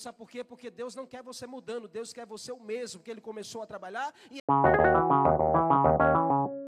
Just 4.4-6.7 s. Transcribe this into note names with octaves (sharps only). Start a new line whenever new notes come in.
C#3
D#2 F#4
G#4
D#2
F#4
E3
C#3
D#2
D#2
E3 E4
C#3
D#2
D#2 C#4
E3
C#3